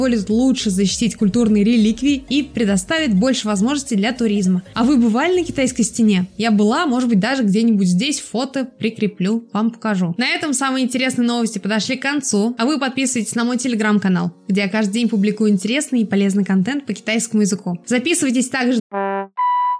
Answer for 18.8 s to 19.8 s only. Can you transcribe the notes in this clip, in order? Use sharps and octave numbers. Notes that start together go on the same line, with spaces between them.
G3
B5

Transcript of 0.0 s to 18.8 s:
позволит лучше защитить культурные реликвии и предоставит больше возможностей для туризма. А вы бывали на китайской стене? Я была, может быть, даже где-нибудь здесь фото прикреплю, вам покажу. На этом самые интересные новости подошли к концу, а вы подписывайтесь на мой телеграм-канал, где я каждый день публикую интересный и полезный контент по китайскому языку. Записывайтесь также